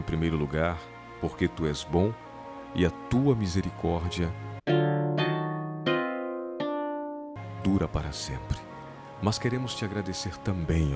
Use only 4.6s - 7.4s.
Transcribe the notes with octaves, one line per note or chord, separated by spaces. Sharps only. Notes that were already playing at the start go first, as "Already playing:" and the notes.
D3 F#3 F4
D#3 F#4 D#5 A5
C4 F4 B4 D#5
D4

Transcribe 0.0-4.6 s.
em primeiro lugar porque tu és bom e a tua misericórdia